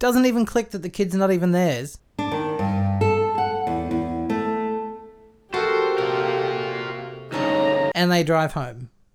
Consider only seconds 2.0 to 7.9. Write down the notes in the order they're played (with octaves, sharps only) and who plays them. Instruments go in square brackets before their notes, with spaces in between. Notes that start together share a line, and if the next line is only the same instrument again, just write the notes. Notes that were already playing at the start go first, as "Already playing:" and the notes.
[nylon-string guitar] D4
D#3
G2
A4
F#5
E2
E2
A3
[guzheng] A3 A#4 A5 [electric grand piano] F#4 A4 [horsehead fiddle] G4 [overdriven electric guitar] C5
[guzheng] C3 [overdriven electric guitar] F4 A#4
[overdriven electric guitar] D2 G2 [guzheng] C#3 C#4 A4 [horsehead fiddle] D#4 A#5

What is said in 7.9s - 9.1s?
And they drive home.